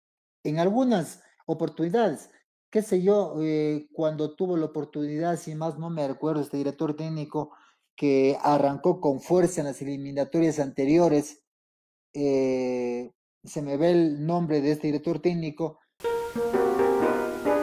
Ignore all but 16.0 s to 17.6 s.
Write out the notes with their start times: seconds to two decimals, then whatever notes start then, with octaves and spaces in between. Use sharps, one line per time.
16.04 A#4
16.36 A#3
16.53 A#3 C4 F#4 G4 B4
16.79 C4 G4 A#4 G#5
17.00 B3 D#4 F4 A#4 B4
17.45 D4 G#4 B4